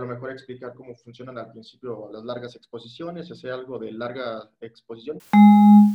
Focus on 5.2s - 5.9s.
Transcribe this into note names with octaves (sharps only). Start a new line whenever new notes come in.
G#3